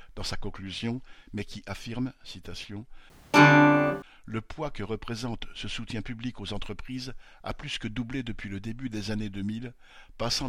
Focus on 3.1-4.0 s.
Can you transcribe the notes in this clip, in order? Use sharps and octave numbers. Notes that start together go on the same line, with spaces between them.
F2 D3 G3 C#4 D4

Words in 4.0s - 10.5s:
le poids que représente ce soutien public aux entreprises a plus que doublé depuis le début des années 2000, passant